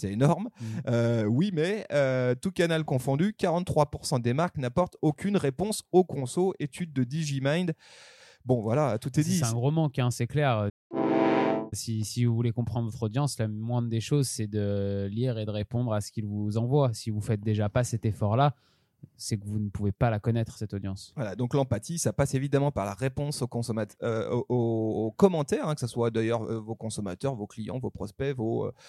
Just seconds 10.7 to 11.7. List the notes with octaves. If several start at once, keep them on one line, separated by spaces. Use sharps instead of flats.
A2 C3 D#3 E4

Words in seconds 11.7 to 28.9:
Si, si vous voulez comprendre votre audience, la moindre des choses, c'est de lire et de répondre à ce qu'ils vous envoient. Si vous faites déjà pas cet effort-là, c'est que vous ne pouvez pas la connaître, cette audience. Voilà, donc l'empathie, ça passe évidemment par la réponse aux consommateurs, euh, aux, commentaires, hein, que ce soit d'ailleurs euh, vos consommateurs, vos clients, vos prospects, vos euh,